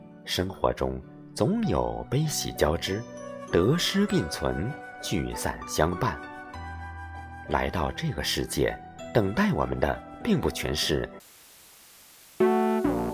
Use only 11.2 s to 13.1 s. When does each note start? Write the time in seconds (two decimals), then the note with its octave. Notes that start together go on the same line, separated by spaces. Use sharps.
12.40 A3 F#4
12.84 A#1 D4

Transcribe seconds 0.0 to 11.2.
生活中总有悲喜交织，得失并存，聚散相伴。来到这个世界，等待我们的并不全是。